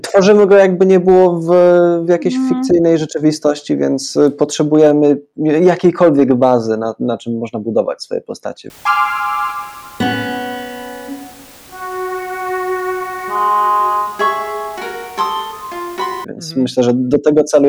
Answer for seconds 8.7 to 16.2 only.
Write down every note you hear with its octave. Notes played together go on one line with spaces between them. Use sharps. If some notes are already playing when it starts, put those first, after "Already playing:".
G#5 C6 D6 E6 F6
B3 C#4
F#4
G#3
G#4 E5 C#6
F#4 A#4
A4 C6 D6 D#6
F4
F#4 B5 C6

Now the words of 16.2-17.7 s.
Więc Mhm. myślę, że do tego celu